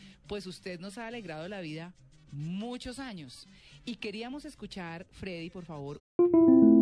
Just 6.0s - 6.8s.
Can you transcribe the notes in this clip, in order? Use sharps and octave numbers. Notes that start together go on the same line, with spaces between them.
F4
E4
C4
A3